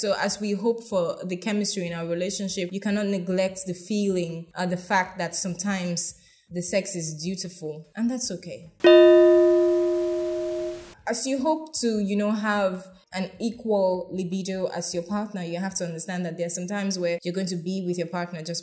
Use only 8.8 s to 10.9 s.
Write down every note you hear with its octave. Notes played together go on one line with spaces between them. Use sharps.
F4 D#5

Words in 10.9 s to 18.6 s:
As you hope to, you know, have an equal libido as your partner, you have to understand that there's some times where you're going to be with your partner just